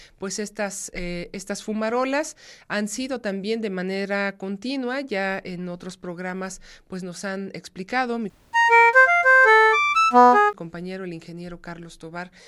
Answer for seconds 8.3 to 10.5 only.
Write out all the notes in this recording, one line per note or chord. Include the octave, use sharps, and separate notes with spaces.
A#5
A#4
C5
F5
C5
A4
D6
E6
B3
G#4